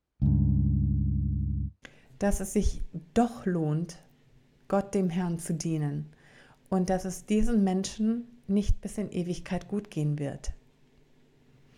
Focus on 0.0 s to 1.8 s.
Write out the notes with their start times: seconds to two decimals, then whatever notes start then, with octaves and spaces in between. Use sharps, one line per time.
0.22 C#2 G2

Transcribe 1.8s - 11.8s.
dass es sich doch lohnt, Gott dem Herrn zu dienen und dass es diesen Menschen nicht bis in Ewigkeit gut gehen wird.